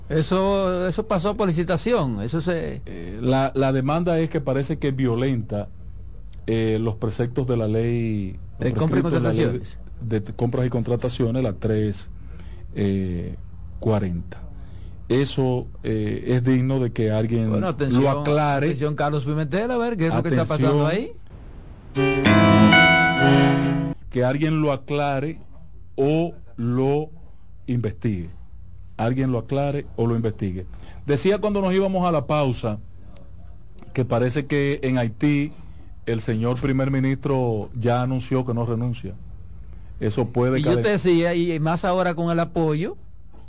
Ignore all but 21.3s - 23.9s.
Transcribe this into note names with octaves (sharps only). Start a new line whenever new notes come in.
C#3 G4
F2 G#2 E3 E4
F#5
C#3 E3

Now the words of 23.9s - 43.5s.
Que alguien lo aclare o lo investigue. Alguien lo aclare o lo investigue. Decía cuando nos íbamos a la pausa que parece que en Haití el señor primer ministro ya anunció que no renuncia. Eso puede Y yo te decía, y más ahora con el apoyo